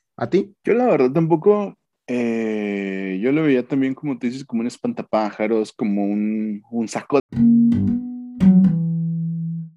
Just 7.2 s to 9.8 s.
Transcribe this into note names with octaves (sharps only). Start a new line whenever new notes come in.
C#3 A#3
G1
B3
F3 F#3
E3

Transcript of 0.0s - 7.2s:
¿A ti? Yo la verdad tampoco, eh, yo lo veía también como tú dices, como un espantapájaros, como un, un, saco